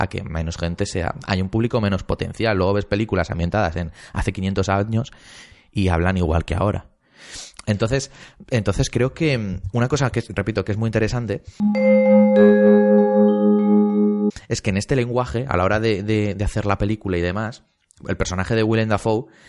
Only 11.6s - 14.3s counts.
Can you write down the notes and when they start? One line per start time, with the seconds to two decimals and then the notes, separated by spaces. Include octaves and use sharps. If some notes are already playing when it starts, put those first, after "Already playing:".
Already playing: G#3
11.75 G#3 C5
12.06 G#3
12.36 G#3 G#4
12.67 G#3
12.98 G#3
13.28 D#4
13.59 G#3
13.90 G#3